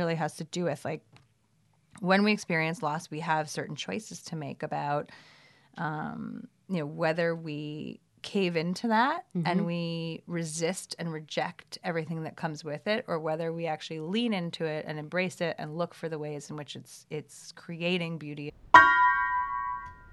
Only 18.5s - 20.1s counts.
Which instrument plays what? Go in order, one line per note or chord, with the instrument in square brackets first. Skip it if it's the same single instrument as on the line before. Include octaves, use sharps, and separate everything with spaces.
[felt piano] B5 C#6 F6 G6 A#6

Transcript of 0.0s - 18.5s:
really has to do with like when we experience loss, we have certain choices to make about, um, you know, whether we cave into that and mm-hmm. we resist and reject everything that comes with it, or whether we actually lean into it and embrace it and look for the ways in which it's it's creating beauty